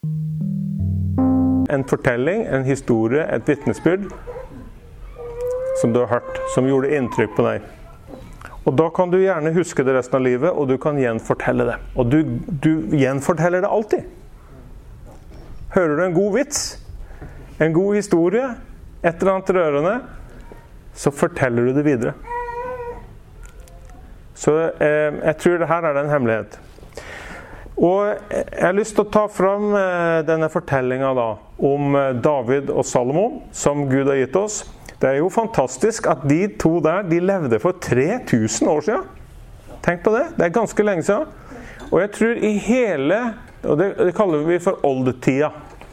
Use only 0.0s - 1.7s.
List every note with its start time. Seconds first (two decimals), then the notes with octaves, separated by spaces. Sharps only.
0.04 D#3
0.41 G3
0.79 F#2
1.18 C4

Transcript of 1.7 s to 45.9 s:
en fortelling, en historie, et vitnesbyrd som du har hørt, som gjorde inntrykk på deg. Og Da kan du gjerne huske det resten av livet, og du kan gjenfortelle det. Og du, du gjenforteller det alltid. Hører du en god vits, en god historie, et eller annet rørende, så forteller du det videre. Så eh, jeg tror det her er en hemmelighet. Og jeg har lyst til å ta fram eh, denne fortellinga om eh, David og Salomo, som Gud har gitt oss. Det er jo fantastisk at de to der de levde for 3000 år siden. Tenk på det. Det er ganske lenge siden. Og jeg tror i hele og Det, det kaller vi for oldtida.